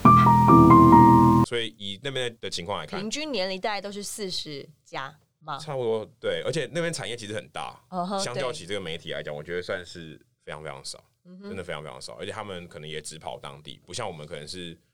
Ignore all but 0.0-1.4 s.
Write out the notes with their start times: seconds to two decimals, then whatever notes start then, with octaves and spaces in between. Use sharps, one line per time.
0.05 E1 D6
0.26 A#5
0.48 E2 C3 E3 D6
0.70 C6
0.92 E1 A#5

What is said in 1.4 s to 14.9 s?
所以以那边的情况来看，平均年龄大概都是四十加嘛，差不多。对，而且那边产业其实很大，相较起这个媒体来讲，我觉得算是非常非常少，真的非常非常少。而且他们可能也只跑当地，不像我们可能是。